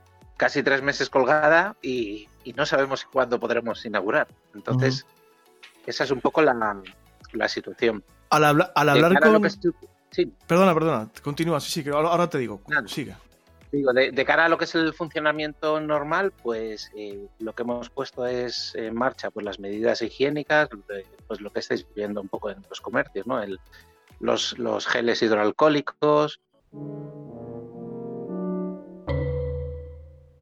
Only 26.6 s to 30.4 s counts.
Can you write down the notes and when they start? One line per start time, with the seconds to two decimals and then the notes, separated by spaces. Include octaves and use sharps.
26.73 D3 E3 G#3
27.25 E2 A#2
27.73 C3 F3 G3 G#3 A#3
28.26 F#3 D4 E4
29.07 D#2 C#3 B4 C5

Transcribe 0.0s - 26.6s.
casi tres meses colgada y, no sabemos cuándo podremos inaugurar. Entonces, esa es un poco la, situación. Al, hablar con... Perdona, perdona, continúa, sí, sí, que ahora, te digo, siga. Digo, de, cara a lo que es el funcionamiento normal, pues eh, lo que hemos puesto es en marcha pues las medidas higiénicas, pues lo que estáis viendo un poco en los comercios, ¿no? El, los, geles hidroalcohólicos,